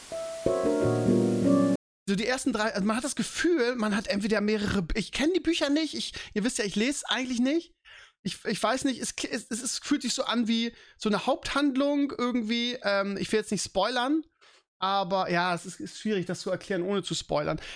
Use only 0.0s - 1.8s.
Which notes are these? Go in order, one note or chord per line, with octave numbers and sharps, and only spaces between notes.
E5
F#4 A#4 C5 C#5 E5
A3 D4 A#4
A#2 D#3 F#4 C#5 D#5
G3 B3 F4 A#4
F#3 B3 C#4 C#5 D5